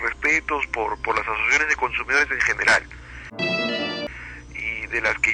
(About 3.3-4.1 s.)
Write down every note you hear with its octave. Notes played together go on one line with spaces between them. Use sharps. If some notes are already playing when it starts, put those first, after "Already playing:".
Already playing: A2 A#3 D4
F3 E5
A#3
D5
D4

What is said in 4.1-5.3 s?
Y de las que